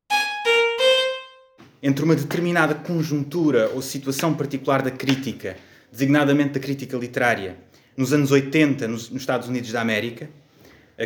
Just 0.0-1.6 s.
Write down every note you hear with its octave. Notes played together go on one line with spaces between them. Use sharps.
G#5
A#4
C5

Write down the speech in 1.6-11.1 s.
entre uma determinada conjuntura ou situação particular da crítica, designadamente da crítica literária, nos anos 80 nos, Estados Unidos da América, a